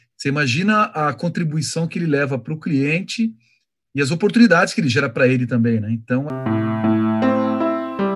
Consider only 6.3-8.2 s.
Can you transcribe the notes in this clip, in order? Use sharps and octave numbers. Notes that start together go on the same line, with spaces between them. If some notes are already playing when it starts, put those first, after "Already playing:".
Already playing: C3
A2
A2
C4
E4
G3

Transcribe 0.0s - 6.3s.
Você imagina a contribuição que ele leva para o cliente e as oportunidades que ele gera para ele também, né? Então,